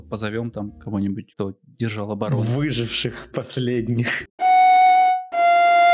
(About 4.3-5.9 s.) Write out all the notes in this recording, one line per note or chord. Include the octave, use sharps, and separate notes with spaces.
F#5
F5